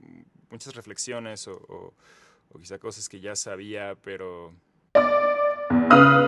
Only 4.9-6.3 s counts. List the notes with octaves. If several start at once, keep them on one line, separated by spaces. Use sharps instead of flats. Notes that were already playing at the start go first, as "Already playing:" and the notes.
D5 D6
E2
C#3 B4 F5 D#6 F6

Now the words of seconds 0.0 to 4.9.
muchas reflexiones o, o quizá cosas que ya sabía, pero